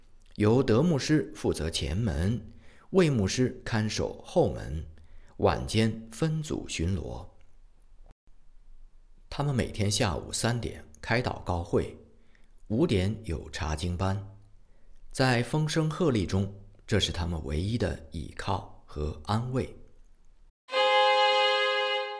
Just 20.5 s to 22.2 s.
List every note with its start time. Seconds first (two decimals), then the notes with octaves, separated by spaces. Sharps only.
20.70 G#4 C5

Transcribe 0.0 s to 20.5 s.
由德牧师负责前门，魏牧师看守后门，晚间分组巡逻。他们每天下午三点开祷告会，五点有查经班，在风声鹤唳中，这是他们唯一的倚靠和安慰。